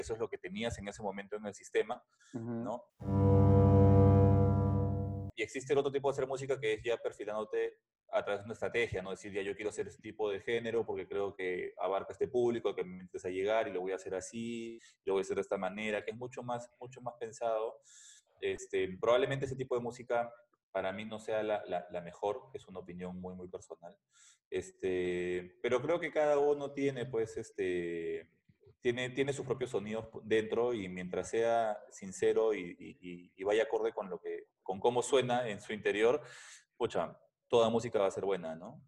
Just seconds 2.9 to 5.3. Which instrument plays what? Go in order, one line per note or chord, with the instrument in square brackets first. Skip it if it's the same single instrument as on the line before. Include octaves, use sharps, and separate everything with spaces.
[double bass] C#2 G2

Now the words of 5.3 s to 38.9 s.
Y existe el otro tipo de hacer música que es ya perfilándote a través de una estrategia, ¿no? Decir, ya yo quiero hacer este tipo de género porque creo que abarca este público, que me interesa llegar y lo voy a hacer así, lo voy a hacer de esta manera, que es mucho más, mucho más pensado. Este, probablemente ese tipo de música para mí no sea la, la, mejor, es una opinión muy, muy personal. Este, pero creo que cada uno tiene, pues, este, tiene, tiene sus propios sonidos dentro y mientras sea sincero y, y, vaya acorde con, lo que, con cómo suena en su interior, pucha, toda música va a ser buena, ¿no?